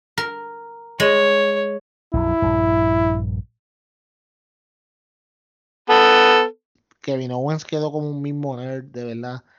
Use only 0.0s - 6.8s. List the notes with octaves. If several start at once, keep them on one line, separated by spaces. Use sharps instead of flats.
A#4
G#3 C#5
A#1 F2 F#3 E4
A#1 G2
B3 A4